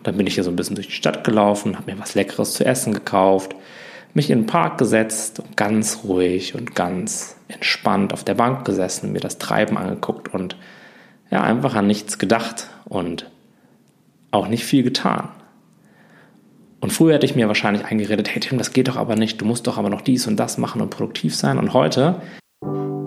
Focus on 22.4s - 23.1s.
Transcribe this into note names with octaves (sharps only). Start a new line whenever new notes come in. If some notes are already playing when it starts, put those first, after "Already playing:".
D3 G3 B3